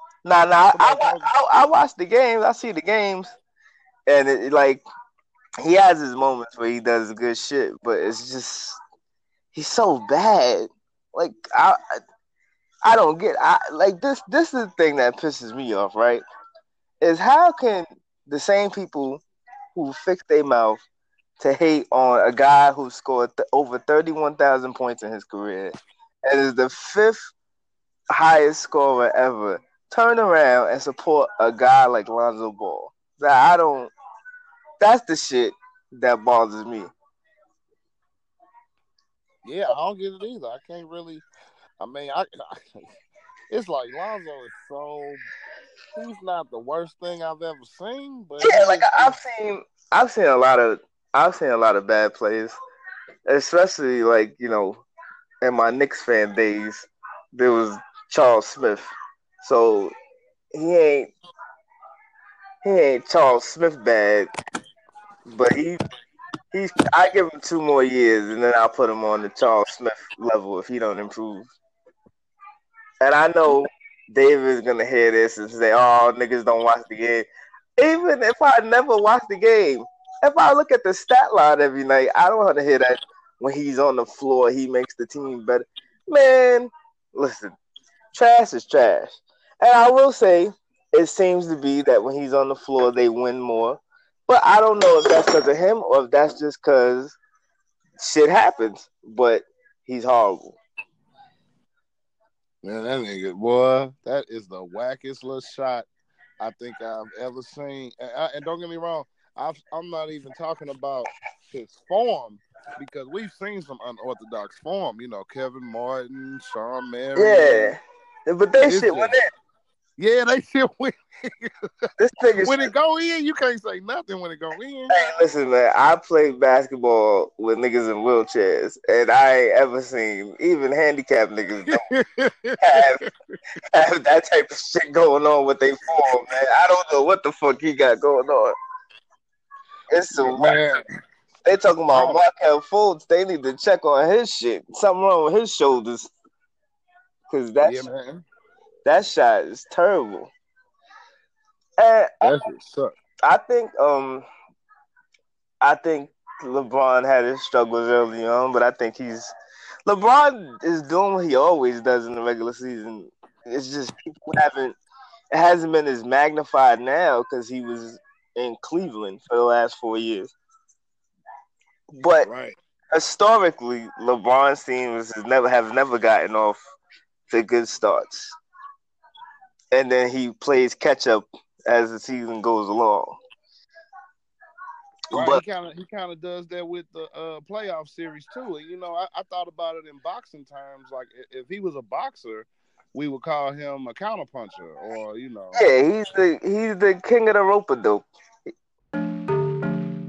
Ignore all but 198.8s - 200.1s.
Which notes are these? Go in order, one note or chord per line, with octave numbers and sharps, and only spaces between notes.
F3 A3 D4
D3 G4
F3 A3 D4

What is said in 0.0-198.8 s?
Nah, nah. I, I, I, I, watch the games. I see the games, and it, like he has his moments where he does good shit, but it's just he's so bad. Like I, I don't get. I like this. This is the thing that pisses me off. Right? Is how can the same people who fix their mouth to hate on a guy who scored th- over 31,000 points in his career and is the fifth highest scorer ever turn around and support a guy like Lonzo Ball. That I don't that's the shit that bothers me. Yeah, I don't get it either. I can't really I mean I, I it's like Lonzo is so he's not the worst thing I've ever seen. But yeah, like I've seen, I've seen a lot of, I've seen a lot of bad plays, especially like you know, in my Knicks fan days, there was Charles Smith, so he ain't, he ain't Charles Smith bad, but he. He's. I give him two more years, and then I'll put him on the Charles Smith level if he don't improve. And I know David's gonna hear this and say, "Oh, niggas don't watch the game." Even if I never watch the game, if I look at the stat line every night, I don't want to hear that when he's on the floor, he makes the team better. Man, listen, trash is trash. And I will say, it seems to be that when he's on the floor, they win more. But I don't know if that's because of him or if that's just because shit happens, but he's horrible. Man, that nigga, boy, that is the wackest little shot I think I've ever seen. And, I, and don't get me wrong, i am not even talking about his form because we've seen some unorthodox form. You know, Kevin Martin, Shawn Marion. Yeah, but they shit went in. Yeah, they shit went. this nigga when it go in, you can't say nothing when it go in. Hey, listen, man. I played basketball with niggas in wheelchairs, and I ain't ever seen even handicapped niggas don't have, have that type of shit going on with their form, man. I don't know what the fuck he got going on. It's a man. They talking about oh. Markelle Fultz. They need to check on his shit. Something wrong with his shoulders. Cause that yeah, that shot is terrible. And I, I think um I think LeBron had his struggles early on, but I think he's LeBron is doing what he always does in the regular season. It's just people haven't it hasn't been as magnified now because he was in Cleveland for the last four years. But right. historically, LeBron's teams has never have never gotten off to good starts, and then he plays catch up as the season goes along. Right, but, he kind of he kind of does that with the uh, playoff series too. And you know, I, I, thought about it in boxing terms. Like if he was a boxer, we would call him a counterpuncher, or you know. Yeah, he's the he's the king of the rope dope.